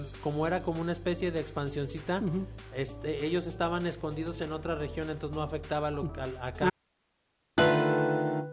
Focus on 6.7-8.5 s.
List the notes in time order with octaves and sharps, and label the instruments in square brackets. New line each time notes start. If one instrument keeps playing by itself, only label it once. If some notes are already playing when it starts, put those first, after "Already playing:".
[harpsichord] D3 A3 [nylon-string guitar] D#3 F4 [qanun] B4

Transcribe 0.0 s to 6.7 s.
como era como una especie de expansioncita, este, ellos estaban escondidos en otra región, entonces no afectaba lo, al- acá.